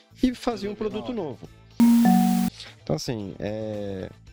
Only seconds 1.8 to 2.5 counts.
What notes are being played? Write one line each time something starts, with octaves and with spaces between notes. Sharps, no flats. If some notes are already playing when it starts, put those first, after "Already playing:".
Already playing: A#3
F#3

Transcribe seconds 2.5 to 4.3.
Então, assim, é,